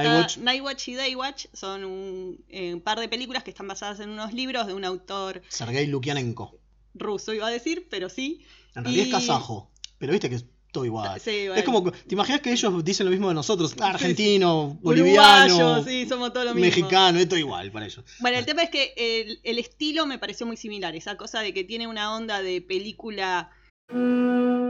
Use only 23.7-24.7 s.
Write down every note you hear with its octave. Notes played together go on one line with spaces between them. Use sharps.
B3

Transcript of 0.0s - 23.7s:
Nightwatch. Nightwatch y Daywatch son un, eh, un par de películas que están basadas en unos libros de un autor Sergei Lukianenko. ruso, iba a decir, pero sí. En realidad Y- es kazajo. Pero viste que todo igual. Sí. Es como, ¿te imaginas que ellos dicen lo mismo de nosotros? Argentino, Uruguayo, boliviano, sí, somos todo lo mismo. mexicano, es todo igual para ellos. Bueno, el tema es que el, el estilo me pareció muy similar, esa cosa de que tiene una onda de película